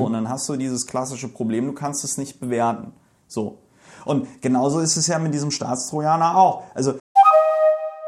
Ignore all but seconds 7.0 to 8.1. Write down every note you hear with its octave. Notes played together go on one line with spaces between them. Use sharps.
G5
D#6
D#5